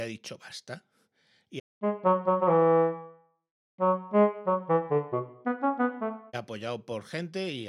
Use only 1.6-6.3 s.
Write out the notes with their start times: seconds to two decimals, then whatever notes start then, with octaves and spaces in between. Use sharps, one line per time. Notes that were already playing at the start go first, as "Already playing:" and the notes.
1.83 G#3
2.05 F#3
2.27 F#3
2.41 F#3
2.49 E3
3.81 F#3
4.13 G#3
4.47 F#3
4.69 E3
4.91 D3
5.12 B2
5.46 B3
5.63 C#4
5.79 B3
6.01 A3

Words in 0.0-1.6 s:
ha dicho basta y